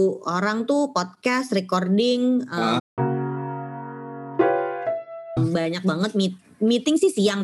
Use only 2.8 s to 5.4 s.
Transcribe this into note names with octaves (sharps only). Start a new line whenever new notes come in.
C#3 A#3 F#4
F4 G4 B4 C#5
E5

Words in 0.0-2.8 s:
orang tuh podcast, recording, Ah.